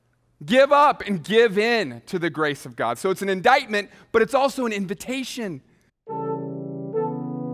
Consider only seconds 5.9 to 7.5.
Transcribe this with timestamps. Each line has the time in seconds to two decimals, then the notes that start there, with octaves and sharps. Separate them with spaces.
6.07 C#3 E3 G3 A4
6.92 C#3 E3 B3 A4